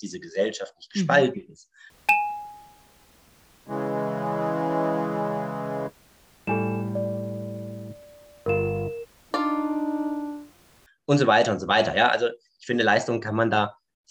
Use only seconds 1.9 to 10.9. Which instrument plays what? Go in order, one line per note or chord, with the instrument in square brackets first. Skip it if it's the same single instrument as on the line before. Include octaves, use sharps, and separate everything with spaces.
[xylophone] G#5 E7
[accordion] C#3 E3 G#3
[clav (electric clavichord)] A2 G3 [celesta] A4 G#5 E7
[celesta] D5
[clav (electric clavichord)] G1 F4 [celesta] A#4 E7
[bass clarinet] D4 [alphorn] D#4 [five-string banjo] F4 D5